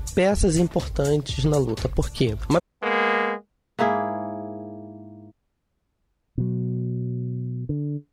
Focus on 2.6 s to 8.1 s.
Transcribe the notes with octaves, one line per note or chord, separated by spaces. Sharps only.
G#3 A#3 B3
G#2 A#3 E4 G#4
B2 F#3
D3